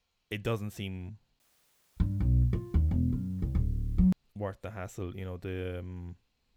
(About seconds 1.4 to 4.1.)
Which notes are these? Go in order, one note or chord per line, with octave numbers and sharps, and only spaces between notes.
G2
B1
F4
D#2
E1
F#2
C2
D1
F#3